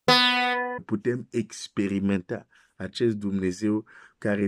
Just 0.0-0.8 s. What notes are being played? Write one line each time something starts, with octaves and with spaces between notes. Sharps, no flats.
B3